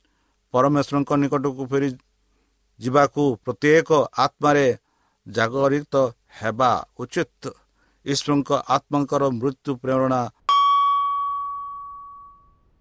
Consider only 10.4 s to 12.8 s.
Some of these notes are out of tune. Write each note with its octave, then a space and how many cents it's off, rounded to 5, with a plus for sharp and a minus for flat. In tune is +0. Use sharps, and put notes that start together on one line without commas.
C#6 +35